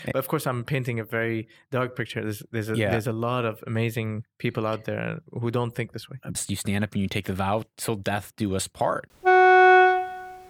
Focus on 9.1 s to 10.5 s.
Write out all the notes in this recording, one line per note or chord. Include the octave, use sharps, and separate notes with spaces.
F#4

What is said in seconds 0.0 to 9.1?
But of course, I'm painting a very dark picture. There's there's a, Yeah. there's a lot of amazing people out there who don't think this way. You stand up and you take the vow till death do us part.